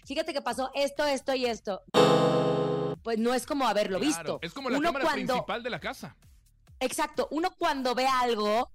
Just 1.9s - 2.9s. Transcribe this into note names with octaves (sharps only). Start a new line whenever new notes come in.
C#2 E3 G#3 C4 A4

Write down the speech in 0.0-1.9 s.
fíjate que pasó esto, esto y esto.